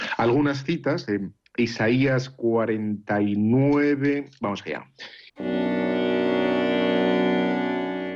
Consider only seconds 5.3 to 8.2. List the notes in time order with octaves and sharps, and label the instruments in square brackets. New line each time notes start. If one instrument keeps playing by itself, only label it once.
[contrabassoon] B1 [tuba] F#2 [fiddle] C#4 D4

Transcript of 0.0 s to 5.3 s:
algunas citas de Isaías 49, vamos allá,